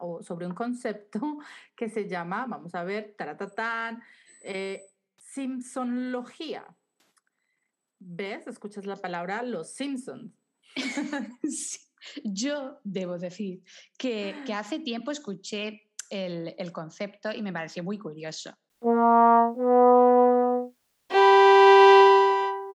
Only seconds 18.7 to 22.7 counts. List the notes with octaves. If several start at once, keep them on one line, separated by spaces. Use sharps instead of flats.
A#3
B3
G4 B5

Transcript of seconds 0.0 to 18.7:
o sobre un concepto que se llama, vamos a ver, taratatán, eh, Simpsonlogía. ¿Ves? Escuchas la palabra los Simpsons. Yo debo decir que, que hace tiempo escuché el, concepto y me pareció muy curioso